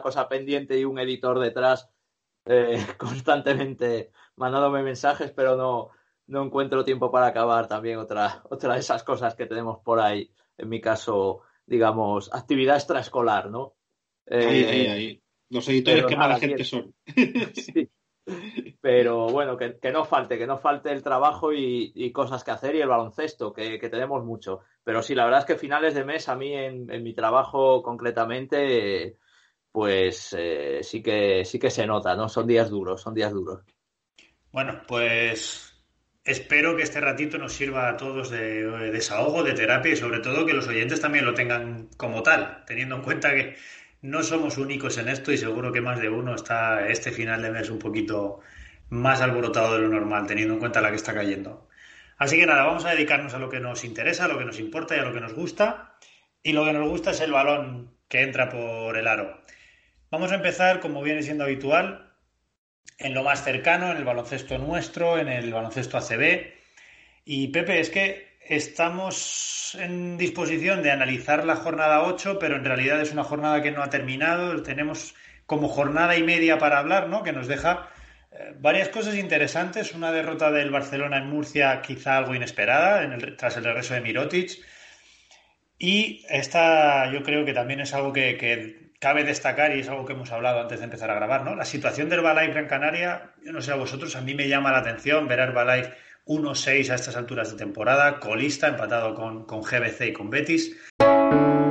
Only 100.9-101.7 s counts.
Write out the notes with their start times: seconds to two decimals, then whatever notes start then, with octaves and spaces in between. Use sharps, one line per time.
101.00 C#4 E4
101.31 D3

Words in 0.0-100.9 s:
cosa pendiente y un editor detrás eh, constantemente mandándome mensajes, pero no, no encuentro tiempo para acabar también otra, otra de esas cosas que tenemos por ahí. En mi caso, digamos, actividad extraescolar, ¿no? Eh, ahí, ahí, ahí. Los editores, qué mala gente son. sí. Pero bueno, que, no falte, que no falte el trabajo y, cosas que hacer y el baloncesto, que, tenemos mucho. Pero sí, la verdad es que finales de mes, a mí en, mi trabajo concretamente, pues eh, sí, que, sí que se nota, ¿no? Son días duros, son días duros. Bueno, pues espero que este ratito nos sirva a todos de desahogo, de terapia y sobre todo que los oyentes también lo tengan como tal, teniendo en cuenta que no somos únicos en esto y seguro que más de uno está este final de mes un poquito más alborotado de lo normal, teniendo en cuenta la que está cayendo. Así que nada, vamos a dedicarnos a lo que nos interesa, a lo que nos importa y a lo que nos gusta. Y lo que nos gusta es el balón que entra por el aro. Vamos a empezar, como viene siendo habitual, en lo más cercano, en el baloncesto nuestro, en el baloncesto ACB. Y Pepe, es que estamos en disposición de analizar la jornada 8, pero en realidad es una jornada que no ha terminado. Tenemos como jornada y media para hablar, ¿no? Que nos deja eh, varias cosas interesantes. Una derrota del Barcelona en Murcia, quizá algo inesperada, tras el regreso de Mirotic. Y esta, yo creo que también es algo que, cabe destacar y es algo que hemos hablado antes de empezar a grabar, ¿no? La situación del Herbalife Gran Canaria, yo no sé a vosotros, a mí me llama la atención ver a Herbalife 1-6 a estas alturas de temporada, colista, empatado con, con, GBC y con Betis.